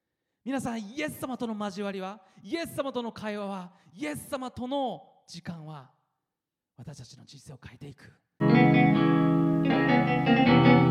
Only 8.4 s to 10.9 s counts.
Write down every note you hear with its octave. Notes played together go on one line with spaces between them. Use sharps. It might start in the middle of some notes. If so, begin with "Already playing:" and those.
Already playing: C#2 C#3 E3 G#3
A#3
B3
B3
C#2 C#3 E3 G#3
C#4
C#2 C#3 E3 G#3 A#3 C4
B3 C#4
B3
A#3 C4
C4
F2 C3 E3 B3 C#4
B3 C#4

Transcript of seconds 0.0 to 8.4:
皆さんイエス様との交わりはイエス様との会話はイエス様との時間は私たちの人生を変えていく。